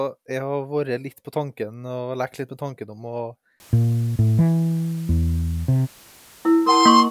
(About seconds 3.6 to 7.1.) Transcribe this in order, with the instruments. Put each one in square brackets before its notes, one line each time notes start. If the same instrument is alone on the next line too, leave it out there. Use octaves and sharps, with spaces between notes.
[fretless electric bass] A#2
A2
E3
E2
C3
[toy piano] E4 B4 E6
[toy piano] A#4 F#5 A5 [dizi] C6
[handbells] A#3 C#6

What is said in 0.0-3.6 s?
jeg har vært litt på tanken og lekt litt med tanken om å